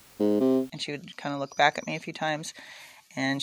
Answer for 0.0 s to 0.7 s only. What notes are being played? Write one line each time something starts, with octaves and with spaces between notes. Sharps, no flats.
G#2
C3